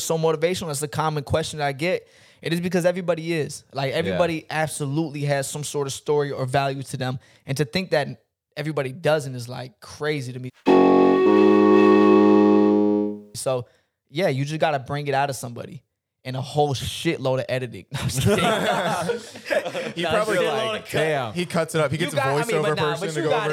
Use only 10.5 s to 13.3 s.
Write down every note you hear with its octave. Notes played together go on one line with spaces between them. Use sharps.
F#1 F#4
G#2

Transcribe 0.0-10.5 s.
so motivational, that's a common question that I get. It is because everybody is like everybody absolutely has some sort of story or value to them, and to think that everybody doesn't is like crazy to me.